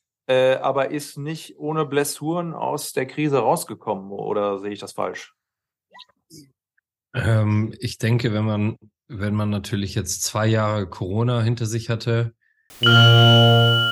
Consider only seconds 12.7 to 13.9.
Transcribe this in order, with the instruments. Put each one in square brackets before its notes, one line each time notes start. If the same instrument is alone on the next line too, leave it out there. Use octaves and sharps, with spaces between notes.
[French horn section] A#2 [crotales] F6 F#7